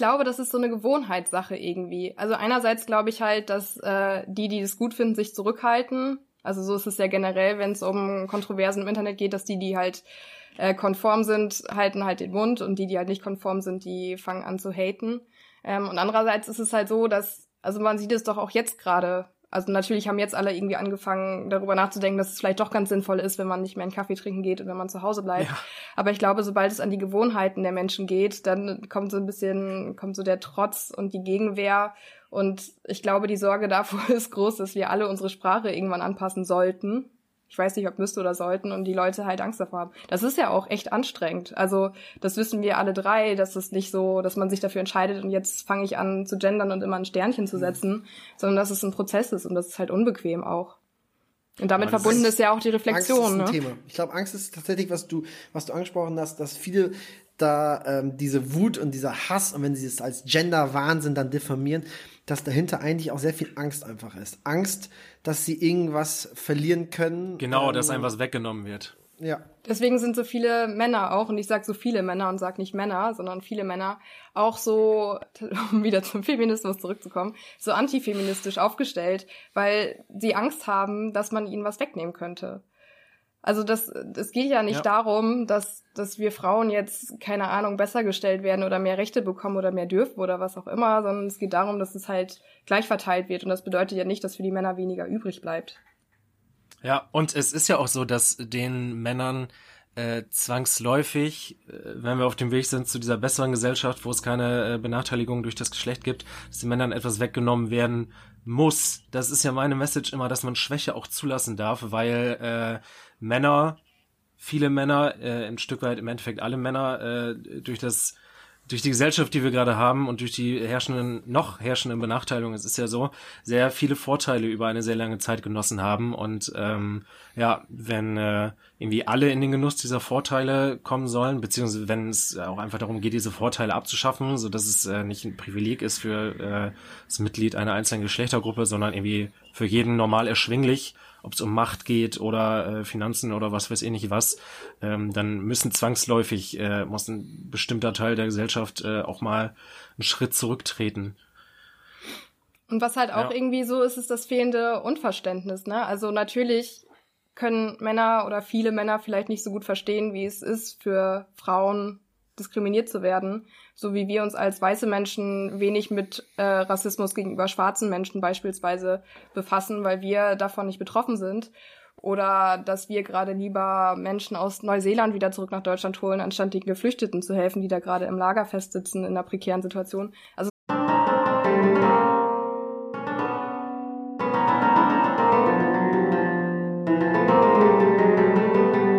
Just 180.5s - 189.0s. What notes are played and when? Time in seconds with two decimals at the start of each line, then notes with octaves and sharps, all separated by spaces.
180.69 C4 D4
180.88 C#4 D#4
181.07 C4 D4
181.26 C4 D4
181.44 G3 A3
181.63 G3 A3
181.75 C#4
181.82 A#3 C4
182.94 C#4
183.07 D4
183.19 B3 C#4
184.19 B3 C#4
184.34 C#4 D#4
184.47 D4 E4
184.62 C#4 D#4
184.76 D4 E4
184.90 C#4 D#4
185.04 C4 D4
185.18 A#3 C4
185.32 A3 B3
185.46 F3
185.60 F3
185.74 F#3
185.93 F3 G3
186.12 F3
186.87 E3
187.01 F3
187.14 A3 B3
187.28 A#3 C4
187.42 G#3 A#3
187.55 G#3
187.61 G3 A3
187.80 G3 A3
187.98 F#3 G#3
188.17 G3 A3
188.36 G3 A3
188.54 A3 B3
188.73 G3 A3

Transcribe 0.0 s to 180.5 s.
glaube, das ist so eine Gewohnheitssache irgendwie. Also einerseits glaube ich halt, dass äh, die, die es gut finden, sich zurückhalten Also so ist es ja generell, wenn es um Kontroversen im Internet geht, dass die, die halt äh, konform sind, halten halt den Mund und die, die halt nicht konform sind, die fangen an zu haten. Ähm, und andererseits ist es halt so, dass, also man sieht es doch auch jetzt gerade, also natürlich haben jetzt alle irgendwie angefangen, darüber nachzudenken, dass es vielleicht doch ganz sinnvoll ist, wenn man nicht mehr einen Kaffee trinken geht und wenn man zu Hause bleibt. Ja. Aber ich glaube, sobald es an die Gewohnheiten der Menschen geht, dann kommt so ein bisschen, kommt so der Trotz und die Gegenwehr. Und ich glaube, die Sorge davor ist groß, dass wir alle unsere Sprache irgendwann anpassen sollten ich weiß nicht, ob müsste oder sollten und die Leute halt Angst davor haben. Das ist ja auch echt anstrengend. Also das wissen wir alle drei, dass es nicht so, dass man sich dafür entscheidet und jetzt fange ich an zu gendern und immer ein Sternchen zu mhm. setzen, sondern dass es ein Prozess ist und das ist halt unbequem auch. Und damit verbunden ist, ist, ja auch die Reflexion. Angst ist ein ne? Thema. Ich glaube, Angst ist tatsächlich, was du, was du angesprochen hast, dass viele da ähm, diese Wut und dieser Hass und wenn sie es als Gender-Wahnsinn dann diffamieren, dass dahinter eigentlich auch sehr viel Angst einfach ist. Angst, dass sie irgendwas verlieren können. Genau, ähm, dass einem was weggenommen wird. Ja. Deswegen sind so viele Männer auch, und ich sage so viele Männer und sage nicht Männer, sondern viele Männer, auch so, um wieder zum Feminismus zurückzukommen, so antifeministisch aufgestellt, weil sie Angst haben, dass man ihnen was wegnehmen könnte. Also das, es geht ja nicht ja. darum, dass, dass wir Frauen jetzt, keine Ahnung, besser gestellt werden oder mehr Rechte bekommen oder mehr dürfen oder was auch immer, sondern es geht darum, dass es halt gleich verteilt wird. Und das bedeutet ja nicht, dass für die Männer weniger übrig bleibt. Ja, und es ist ja auch so, dass den Männern äh, zwangsläufig, äh, wenn wir auf dem Weg sind zu dieser besseren Gesellschaft, wo es keine äh, Benachteiligung durch das Geschlecht gibt, dass den Männern etwas weggenommen werden muss. Das ist ja meine Message immer, dass man Schwäche auch zulassen darf, weil äh, Männer, viele Männer, äh, ein Stück weit im Endeffekt alle Männer, äh, durch das durch die Gesellschaft, die wir gerade haben und durch die herrschenden, noch herrschenden Benachteiligungen, es ist ja so, sehr viele Vorteile über eine sehr lange Zeit genossen haben. Und ähm, ja, wenn äh, irgendwie alle in den Genuss dieser Vorteile kommen sollen, beziehungsweise wenn es auch einfach darum geht, diese Vorteile abzuschaffen, so dass es äh, nicht ein Privileg ist für äh, das Mitglied einer einzelnen Geschlechtergruppe, sondern irgendwie für jeden normal erschwinglich ob es um Macht geht oder äh, Finanzen oder was weiß ich nicht was, ähm, dann müssen zwangsläufig, äh, muss ein bestimmter Teil der Gesellschaft äh, auch mal einen Schritt zurücktreten. Und was halt auch ja. irgendwie so ist, ist das fehlende Unverständnis, ne? Also natürlich können Männer oder viele Männer vielleicht nicht so gut verstehen, wie es ist für Frauen diskriminiert zu werden, so wie wir uns als weiße Menschen wenig mit äh, Rassismus gegenüber schwarzen Menschen beispielsweise befassen, weil wir davon nicht betroffen sind. Oder dass wir gerade lieber Menschen aus Neuseeland wieder zurück nach Deutschland holen, anstatt den Geflüchteten zu helfen, die da gerade im Lager festsitzen in einer prekären Situation. Also